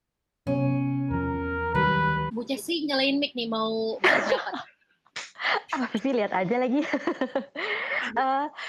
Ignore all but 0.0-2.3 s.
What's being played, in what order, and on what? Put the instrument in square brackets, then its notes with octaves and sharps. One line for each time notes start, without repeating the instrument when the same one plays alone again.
[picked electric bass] C3 B3 [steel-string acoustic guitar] C#4
[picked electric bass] E2 F3 [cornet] A#4
[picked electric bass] D2 D#3 F#3 [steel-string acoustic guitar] G3 [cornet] B4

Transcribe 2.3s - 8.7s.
Bu Cesi nyalain mic nih mau berpendapat. Ah, Vivi lihat aja lagi. uh,